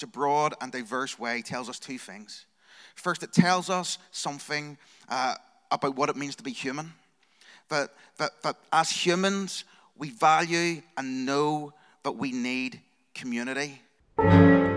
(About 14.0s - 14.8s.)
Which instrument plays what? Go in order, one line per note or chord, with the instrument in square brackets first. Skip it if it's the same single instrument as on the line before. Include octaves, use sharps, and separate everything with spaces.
[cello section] G2 F3 C#4 [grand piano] A4